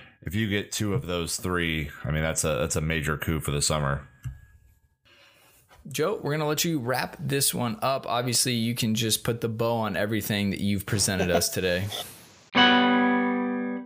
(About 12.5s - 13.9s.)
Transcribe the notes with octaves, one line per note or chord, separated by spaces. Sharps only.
G3 B3 C#5 F#5